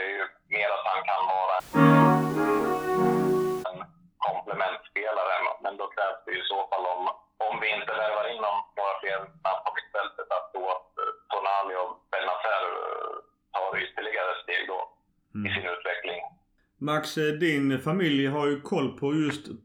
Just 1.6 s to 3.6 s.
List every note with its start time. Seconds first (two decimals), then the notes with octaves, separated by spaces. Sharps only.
1.73 D#3 A#3 C#4 D#4
2.04 F#4
2.34 D#3 A#3 C#4 G#4
2.64 F#4
2.94 D#3 F#3 A#3 C#4
3.24 F#4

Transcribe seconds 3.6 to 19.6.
en komplementspelare. Men då krävs det ju i så fall om, om vi inte värvar in några fler på mittfältet att då eh, Tonali och Benazer eh, tar ytterligare steg då mm. i sin utveckling. Max, eh, din familj har ju koll på just